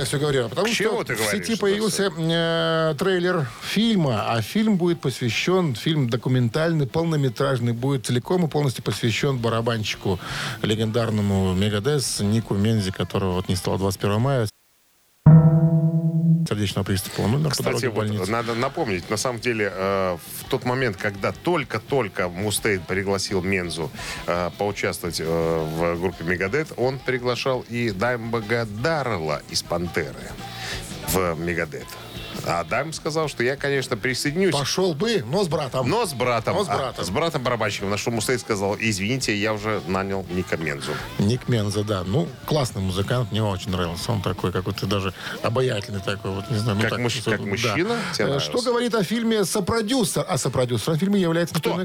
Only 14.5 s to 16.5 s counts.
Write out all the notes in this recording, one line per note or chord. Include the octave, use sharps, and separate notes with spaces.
D#3 E3